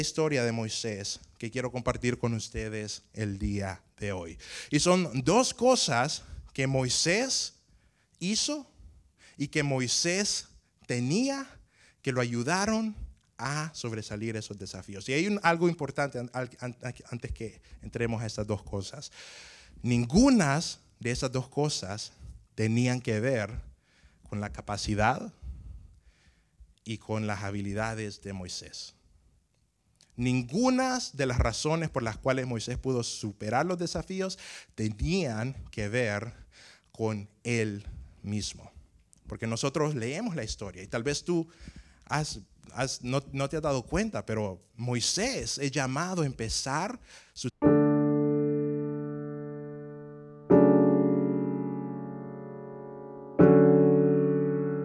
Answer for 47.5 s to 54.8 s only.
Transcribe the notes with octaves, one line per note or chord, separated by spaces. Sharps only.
D3 A3 D4
C#3 F#3 A3 D4
D3 F#3 C#4